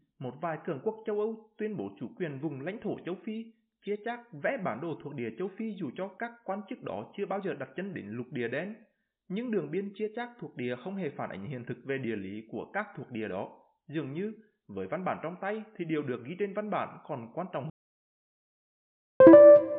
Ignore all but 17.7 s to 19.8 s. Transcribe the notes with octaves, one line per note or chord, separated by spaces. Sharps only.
C5
E4
D5